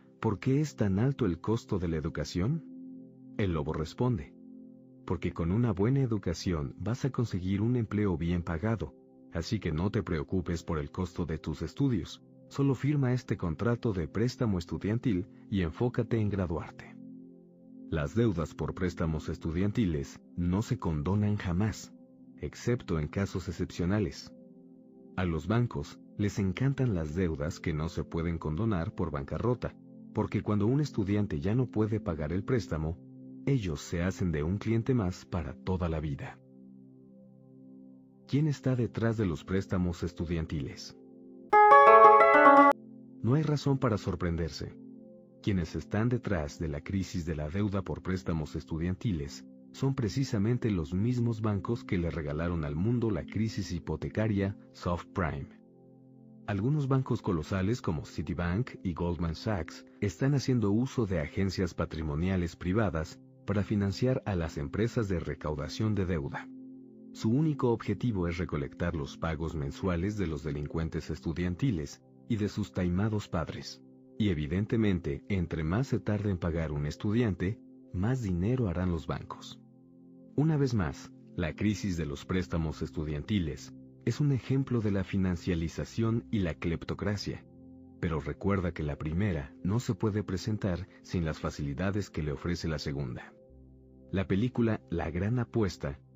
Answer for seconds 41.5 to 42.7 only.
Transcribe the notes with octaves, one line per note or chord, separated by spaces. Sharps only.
G#4
C#5
A3
G#4
E5
D4
C#4
C#4